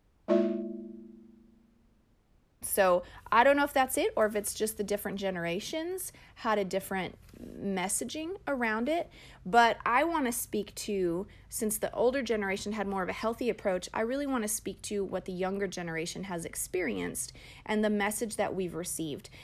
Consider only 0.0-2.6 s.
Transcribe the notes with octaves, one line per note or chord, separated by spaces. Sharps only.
G#3 A#3 E4 F4 D5 E5